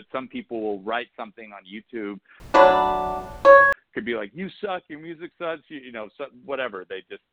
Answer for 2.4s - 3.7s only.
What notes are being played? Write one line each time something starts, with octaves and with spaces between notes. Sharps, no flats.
F#3 A3 D4 B4
C#5